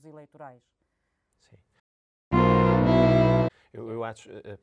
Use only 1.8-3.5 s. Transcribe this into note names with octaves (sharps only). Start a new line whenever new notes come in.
B1 F4 A#4 C5
B2 E4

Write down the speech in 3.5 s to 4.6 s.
Eu, eu acho,